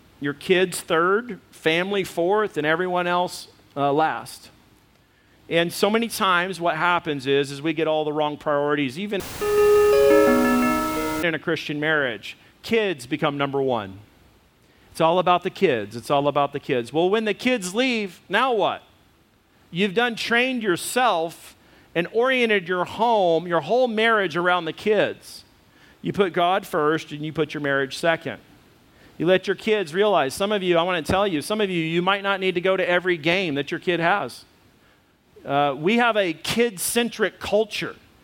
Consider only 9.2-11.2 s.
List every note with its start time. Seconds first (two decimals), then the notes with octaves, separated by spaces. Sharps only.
9.41 G#4
9.58 G#4
9.76 G#4
9.93 C#5
10.10 D#4
10.27 B3
10.45 D#4
10.62 D#4
10.80 D#4
10.96 A#4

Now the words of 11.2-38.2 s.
in a Christian marriage. Kids become number one. It's all about the kids. It's all about the kids. Well, when the kids leave, now what? You've done trained yourself and oriented your home, your whole marriage around the kids. You put God first and you put your marriage second. You let your kids realize, some of you, I want to tell you, some of you, you might not need to go to every game that your kid has. Uh, we have a kid centric culture.